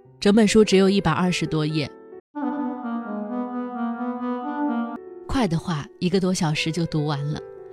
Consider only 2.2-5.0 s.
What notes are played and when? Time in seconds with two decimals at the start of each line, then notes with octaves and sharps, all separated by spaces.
2.35 D4
2.43 B3
2.50 D4
2.58 B3
2.81 A#3
3.05 G#3
3.28 B3
3.51 B3
3.74 A#3
3.97 B3
4.20 B3
4.43 D4
4.66 A#3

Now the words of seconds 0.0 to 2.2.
整本书只有一百二十多页，